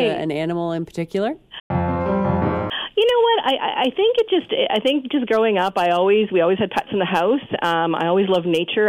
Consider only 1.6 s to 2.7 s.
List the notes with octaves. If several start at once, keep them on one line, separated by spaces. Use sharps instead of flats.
F2
C4
G3
F2
G#2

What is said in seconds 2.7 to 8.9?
You know what? I I think it just I think just growing up, I always we always had pets in the house. Um, I always loved nature.